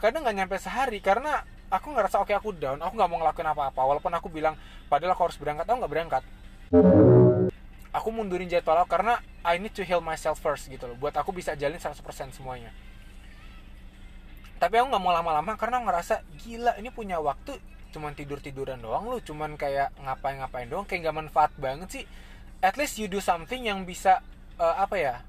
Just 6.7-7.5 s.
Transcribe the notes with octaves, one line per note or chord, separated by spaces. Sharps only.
F2
F#3
G#2
B2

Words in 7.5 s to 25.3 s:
Aku mundurin jadwal aku karena I need to heal myself first gitu loh. Buat aku bisa jalin 100% semuanya tapi aku nggak mau lama-lama karena ngerasa gila ini punya waktu cuman tidur tiduran doang lu cuman kayak ngapain ngapain doang kayak nggak manfaat banget sih at least you do something yang bisa uh, apa ya